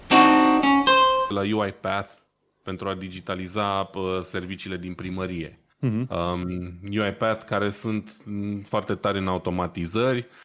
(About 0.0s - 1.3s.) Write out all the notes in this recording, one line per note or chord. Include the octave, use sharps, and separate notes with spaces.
C4 D4 D#4 F#4
C#4
C5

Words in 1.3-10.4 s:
la UiPath pentru a digitaliza uh, serviciile din primărie. Uh-huh. Um, UiPath care sunt foarte tare în automatizări,